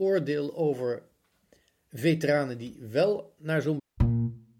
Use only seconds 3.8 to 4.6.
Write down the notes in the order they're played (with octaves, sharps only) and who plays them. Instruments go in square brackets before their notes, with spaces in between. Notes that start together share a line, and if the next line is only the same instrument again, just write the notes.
[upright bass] A#2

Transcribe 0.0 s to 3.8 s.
oordeel over veteranen die wel naar zo'n